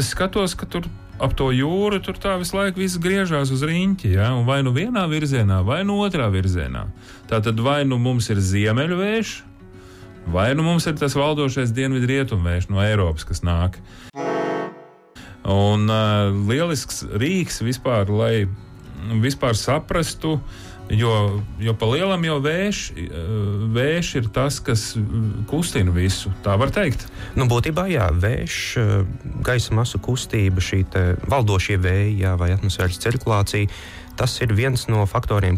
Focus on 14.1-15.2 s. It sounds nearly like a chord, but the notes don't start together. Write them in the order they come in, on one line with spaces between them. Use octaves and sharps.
C#3 E3 F#3 A3